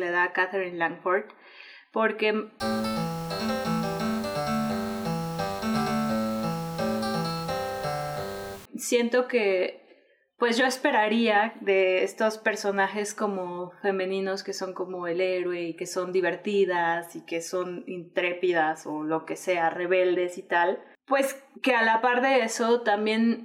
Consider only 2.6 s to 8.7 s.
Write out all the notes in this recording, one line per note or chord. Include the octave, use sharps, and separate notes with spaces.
A2 G4
A4
E3
G2 E4
A3
C4
E3 A3
G3
G2 A3
D4
D3
A3
G2
E3
G2 G3
A3
D3 G3
A3
A2
E3
A2 G3
G4
E3
E4
G2 C4
D3
G2